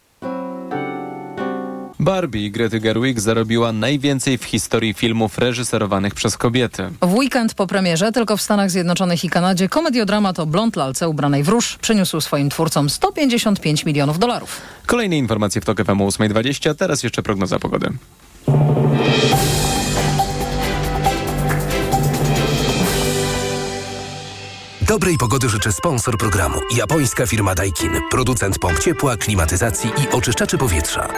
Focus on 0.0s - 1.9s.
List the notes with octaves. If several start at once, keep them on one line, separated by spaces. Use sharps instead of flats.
F#3 C4 E4 F#4
C#3 D4 G4 A4 F#5
G3 C4 F#4 G4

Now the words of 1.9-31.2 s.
Barbie Grety Gerwig zarobiła najwięcej w historii filmów reżyserowanych przez kobiety. W weekend po premierze tylko w Stanach Zjednoczonych i Kanadzie komediodramat o blond lalce ubranej w róż przyniósł swoim twórcom 155 milionów dolarów. Kolejne informacje w TOK FM o 8.20, teraz jeszcze prognoza pogody. Dobrej pogody życzy sponsor programu. Japońska firma Daikin. Producent pomp ciepła, klimatyzacji i oczyszczaczy powietrza.